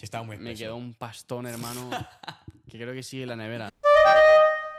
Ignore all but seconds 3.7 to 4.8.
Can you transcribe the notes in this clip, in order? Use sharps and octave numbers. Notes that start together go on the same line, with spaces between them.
D5
D#5
G5
D#5